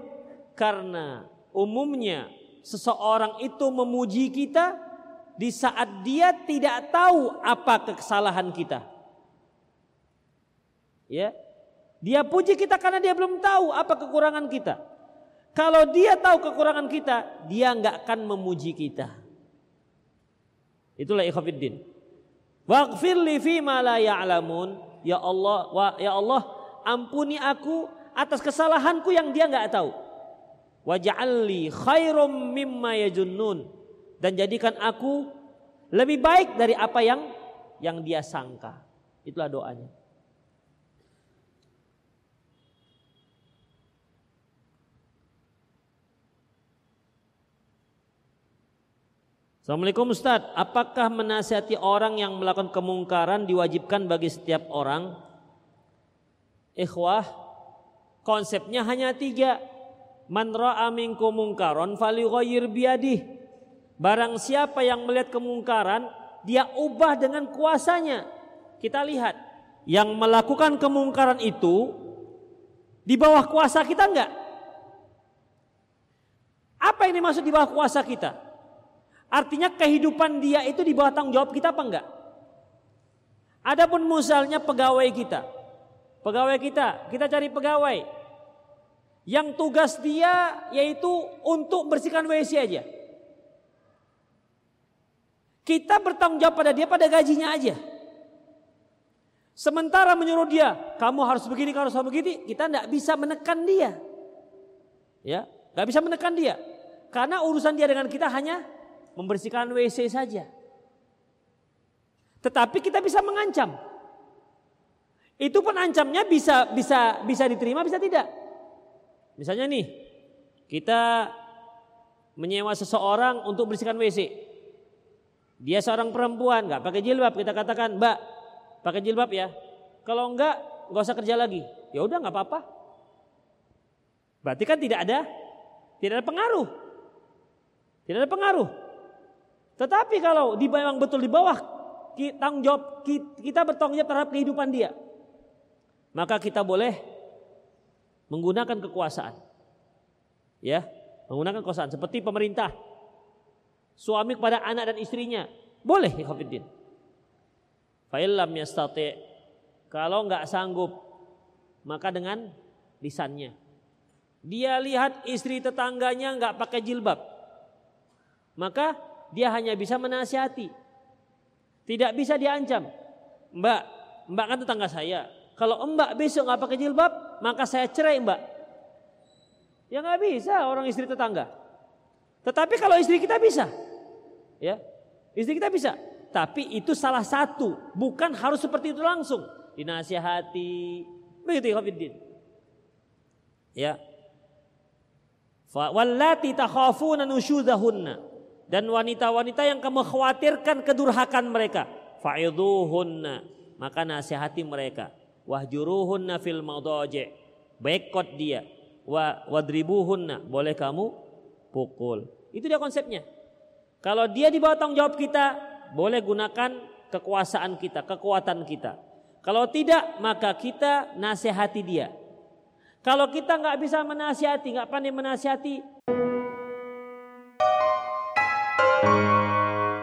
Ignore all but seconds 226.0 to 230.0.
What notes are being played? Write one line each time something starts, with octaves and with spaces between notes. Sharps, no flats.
B3
D#5 F#5 D6
C6
G#5 E6 B6 D#7
C5 D5 C6 F6
G#2 C#6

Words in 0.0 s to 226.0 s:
Karena umumnya seseorang itu memuji kita di saat dia tidak tahu apa kesalahan kita. Ya. Dia puji kita karena dia belum tahu apa kekurangan kita. Kalau dia tahu kekurangan kita, dia nggak akan memuji kita. Itulah ikhwafiddin. Waghfir li fi ma la. Ya Allah, wa, ya Allah, ampuni aku atas kesalahanku yang dia nggak tahu waj'alli khairum mimma yajunnun dan jadikan aku lebih baik dari apa yang yang dia sangka. Itulah doanya. Assalamualaikum Ustaz, apakah menasihati orang yang melakukan kemungkaran diwajibkan bagi setiap orang? Ikhwah, konsepnya hanya tiga. Man ra'a minkum mungkaron falyughayyir biyadih. Barang siapa yang melihat kemungkaran, dia ubah dengan kuasanya. Kita lihat, yang melakukan kemungkaran itu di bawah kuasa kita enggak? Apa ini maksud di bawah kuasa kita? Artinya kehidupan dia itu di bawah tanggung jawab kita apa enggak? Adapun misalnya pegawai kita. Pegawai kita, kita cari pegawai yang tugas dia yaitu untuk bersihkan WC aja. Kita bertanggung jawab pada dia pada gajinya aja. Sementara menyuruh dia, kamu harus begini, kamu harus begini, kita tidak bisa menekan dia. Ya, nggak bisa menekan dia. Karena urusan dia dengan kita hanya membersihkan WC saja. Tetapi kita bisa mengancam. Itu pun ancamnya bisa bisa bisa diterima, bisa tidak. Misalnya nih, kita menyewa seseorang untuk bersihkan WC. Dia seorang perempuan, nggak pakai jilbab, kita katakan, Mbak, pakai jilbab ya. Kalau enggak, nggak usah kerja lagi. Ya udah nggak apa-apa. Berarti kan tidak ada, tidak ada pengaruh, tidak ada pengaruh. Tetapi kalau di memang betul di bawah tanggung jawab kita bertanggung jawab terhadap kehidupan dia, maka kita boleh menggunakan kekuasaan. Ya. Menggunakan kekuasaan seperti pemerintah. Suami kepada anak dan istrinya. Boleh ikhwatiddin. Fa'ilam yastati' kalau nggak sanggup maka dengan lisannya. Dia lihat istri tetangganya nggak pakai jilbab. Maka dia hanya bisa menasihati. Tidak bisa diancam. Mbak, mbak kan tetangga saya. Kalau mbak besok nggak pakai jilbab, maka saya cerai mbak. Ya nggak bisa orang istri tetangga. Tetapi kalau istri kita bisa, ya istri kita bisa. Tapi itu salah satu, bukan harus seperti itu langsung. Dinasihati, begitu ya Ya. Wallati takhafuna nusyudahunna dan wanita-wanita yang kamu khawatirkan kedurhakan mereka, fa'idhuhunna, maka nasihati mereka. Wahjuruhunna fil madaji. Bekot dia. Wa wadribuhunna, boleh kamu pukul. Itu dia konsepnya. Kalau dia di bawah tanggung jawab kita, boleh gunakan kekuasaan kita, kekuatan kita. Kalau tidak, maka kita nasihati dia. Kalau kita nggak bisa menasihati, nggak pandai menasihati,